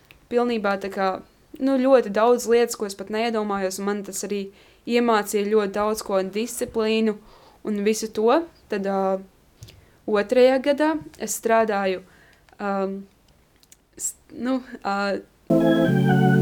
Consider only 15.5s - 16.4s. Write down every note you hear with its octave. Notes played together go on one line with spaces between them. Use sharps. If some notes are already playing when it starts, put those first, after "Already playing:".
Already playing: E3 A3 C4 E4
G#5
C#3 F#3 A3 G5
F#5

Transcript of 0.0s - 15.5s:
pilnībā tā kā, nu, ļoti daudz lietas, ko es pat neiedomājos, un man tas arī iemācīja ļoti daudz ko disciplīnu un visu to. Tad uh, otrajā gadā es strādāju um, s- nu, uh,